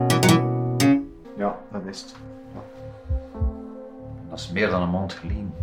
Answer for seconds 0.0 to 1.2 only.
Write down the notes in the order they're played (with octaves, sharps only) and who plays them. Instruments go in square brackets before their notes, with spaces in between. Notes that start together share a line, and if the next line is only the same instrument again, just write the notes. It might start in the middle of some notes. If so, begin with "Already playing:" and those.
Already playing: [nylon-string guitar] B2 A#3 C#4
[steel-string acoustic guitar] E3
F#3
E3
C#3